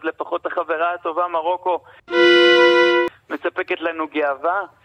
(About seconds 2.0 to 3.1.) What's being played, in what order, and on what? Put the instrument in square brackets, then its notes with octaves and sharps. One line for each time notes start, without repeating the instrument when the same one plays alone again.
[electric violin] F4 B4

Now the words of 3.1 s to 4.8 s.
מספקת לנו גאווה.